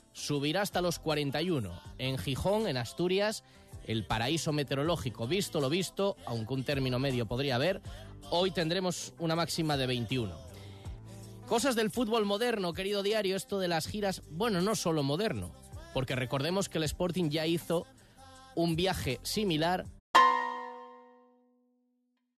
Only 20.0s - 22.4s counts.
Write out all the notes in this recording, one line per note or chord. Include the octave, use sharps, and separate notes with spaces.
B3 A#5 C6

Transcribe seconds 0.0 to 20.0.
subirá hasta los 41. En Gijón, en Asturias, el paraíso meteorológico, visto lo visto, aunque un término medio podría haber, hoy tendremos una máxima de 21. Cosas del fútbol moderno, querido diario, esto de las giras, bueno, no solo moderno, porque recordemos que el Sporting ya hizo un viaje similar